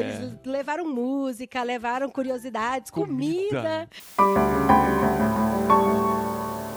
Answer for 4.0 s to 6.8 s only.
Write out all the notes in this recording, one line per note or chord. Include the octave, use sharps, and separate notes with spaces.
G3 B5 D6
D2
C#3
D2 G5 B5
G3
D2
A2
A2
G3
G3 A5 C#6
A2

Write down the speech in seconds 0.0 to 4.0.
Eles levaram música, levaram curiosidades, comida.